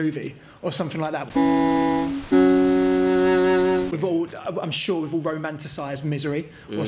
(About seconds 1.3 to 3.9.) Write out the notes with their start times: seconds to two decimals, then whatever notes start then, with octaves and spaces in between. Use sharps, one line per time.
1.36 E3 C#4
2.32 F#3 C#4